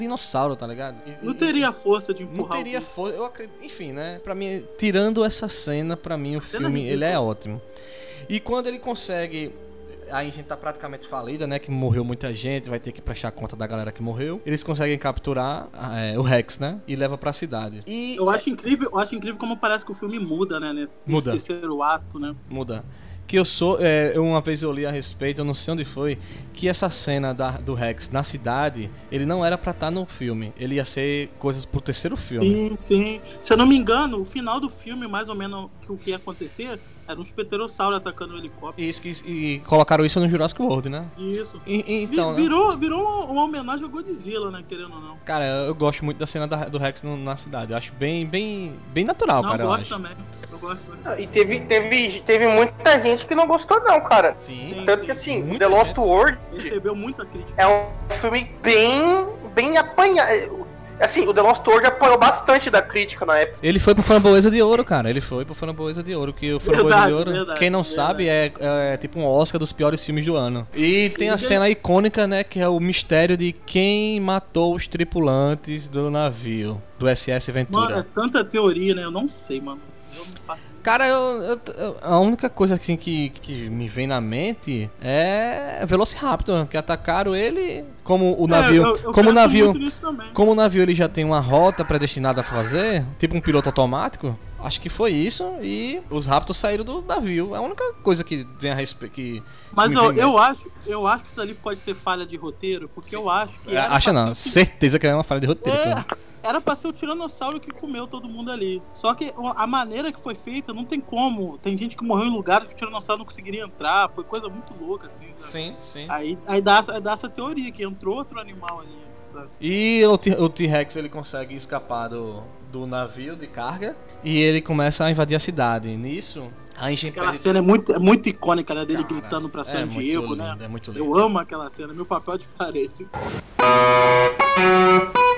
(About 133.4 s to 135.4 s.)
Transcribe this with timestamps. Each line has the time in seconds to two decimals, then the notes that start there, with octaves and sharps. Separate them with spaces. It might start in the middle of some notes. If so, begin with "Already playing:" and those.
133.60 B4 D#5
134.41 C#5
134.57 F#3
135.16 B4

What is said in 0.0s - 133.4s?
dinossauro, tá ligado? E- Não teria força de Não empurrar. teria o bicho. força. Eu acredito. Enfim, né? Pra mim, tirando essa cena, pra mim o filme ele é ótimo. E quando ele consegue. Aí a gente tá praticamente falida, né? Que morreu muita gente, vai ter que prestar conta da galera que morreu. Eles conseguem capturar é, o Rex, né? E leva pra cidade. E Eu acho incrível, eu acho incrível como parece que o filme muda, né? Nesse, nesse Muda. terceiro ato, né? muda. Que eu sou. É, eu uma vez eu li a respeito, eu não sei onde foi, que essa cena da- do Rex na cidade, ele não era pra estar no filme. Ele ia ser coisas pro terceiro filme. Sim, sim. Se eu não me engano, o final do filme, mais ou menos que o que ia acontecer, era uns pterossauros atacando o helicóptero. E, isso que- e colocaram isso no Jurassic World, né? Isso. E- e Vi- então, né? virou, virou uma, homenagem ao Godzilla, né? Querendo ou não. Cara, eu gosto muito da cena da- do Rex no- na cidade. Eu acho bem, bem, bem natural, não, cara. eu Eu gosto acho. também. Eu gosto também. E teve, teve, teve muita gente que não gostou, não, cara. Sim. Sim. Tanto que assim, Muita The Lost World Recebeu muita crítica. é um filme bem. bem apanhado. Assim, o The Lost World apanhou bastante da crítica na época. Ele foi pro Framboesa de Ouro, cara. Ele foi pro Framboesa de Ouro. Que o Framboesa Verdade, de Ouro, verdade, quem não verdade. sabe, é, é tipo um Oscar dos piores filmes do ano. E tem a cena icônica, né? Que é o mistério de quem matou os tripulantes do navio, do SS Ventura. Mano, é tanta teoria, né? Eu não sei, mano. Eu não faço. Cara, eu, eu- a única coisa assim, que, que me vem na mente é Velociraptor, que atacaram ele como o navio. É, eu- eu como o navio. Como o navio ele já tem uma rota predestinada a fazer, tipo um piloto automático, acho que foi isso e os Raptors saíram do navio. É a única coisa que vem a respeito que Mas eu, vem eu acho, eu acho que isso dali pode ser falha de roteiro, porque eu acho que. É, acha não, certeza que é uma falha de roteiro. É, era pra ser o tiranossauro que comeu todo mundo ali. Só que a maneira que foi feita não tem como. Tem gente que morreu em lugares que o tiranossauro não conseguiria entrar. Foi coisa muito louca, assim. sabe? Sim, sim. Aí, aí, dá, aí dá essa teoria que entrou outro animal ali. E o T-Rex ele consegue escapar do, do navio de carga e ele começa a invadir a cidade. Nisso, a gente Aquela cena é muito, é muito icônica, né? Dele Cara, gritando pra é San muito Diego, lindo, né? é muito lindo. Eu amo aquela cena, meu papel de parede.